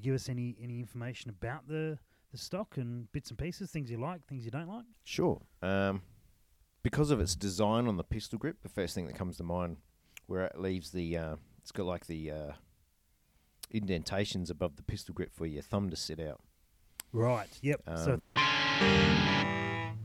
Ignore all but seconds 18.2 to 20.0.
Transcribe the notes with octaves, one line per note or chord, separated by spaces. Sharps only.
D3 C#4 C6 D7
F#1 D#2 G3 A#3
A2 E3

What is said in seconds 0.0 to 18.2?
give us any any information about the the stock and bits and pieces, things you like, things you don't like? Sure. Um, because of its design on the pistol grip, the first thing that comes to mind, where it leaves the, uh, it's got like the uh, indentations above the pistol grip for your thumb to sit out. Right. Yep. so Um,